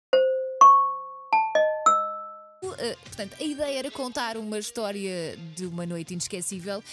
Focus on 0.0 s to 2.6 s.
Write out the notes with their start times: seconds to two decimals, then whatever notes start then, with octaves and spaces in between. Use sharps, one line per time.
0.13 C5
0.61 C#6
1.33 A5
1.55 D#5
1.86 E6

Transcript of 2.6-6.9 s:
uh, portanto, a ideia era contar uma história de uma noite inesquecível.